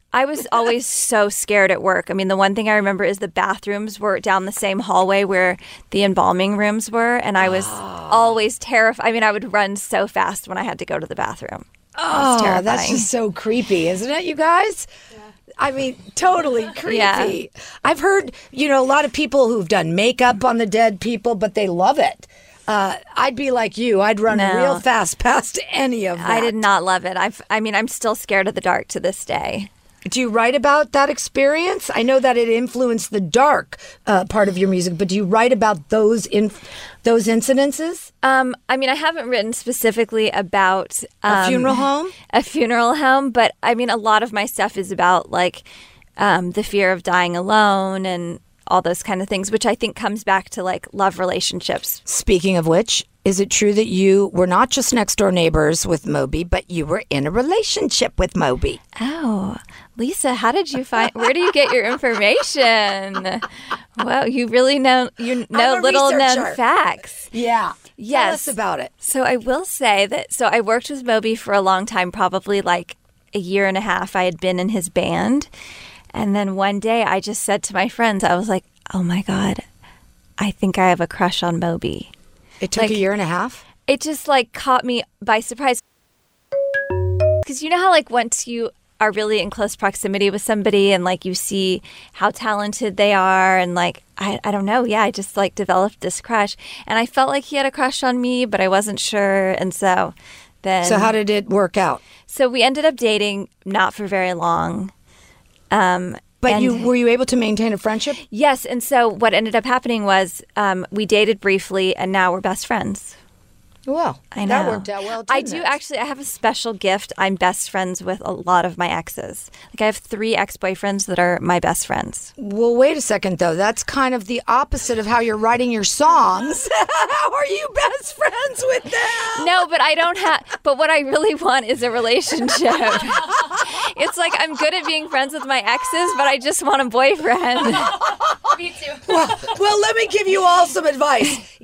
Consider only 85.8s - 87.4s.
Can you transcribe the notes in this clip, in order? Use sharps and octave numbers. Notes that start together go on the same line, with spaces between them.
C#5
G#6
F#2
D#5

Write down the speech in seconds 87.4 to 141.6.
Because you know how like once you are really in close proximity with somebody and like you see how talented they are and like I, I don't know. Yeah i just like developed this crush. And i felt like he had a crush on me but i wasn't sure. And so then So how did it work out? so we ended up dating not for very long. Um But and- you were you able to maintain a friendship? yes. And so what ended up happening was um, we dated briefly and now we're best friends Well, I know. that worked out well. I didn't do it? actually. I have a special gift. I'm best friends with a lot of my exes. Like I have three ex-boyfriends that are my best friends. Well, wait a second though. That's kind of the opposite of how you're writing your songs. how are you best friends with them? No, but I don't have. But what I really want is a relationship. it's like I'm good at being friends with my exes, but I just want a boyfriend. Me too. Well, let me give you all some advice.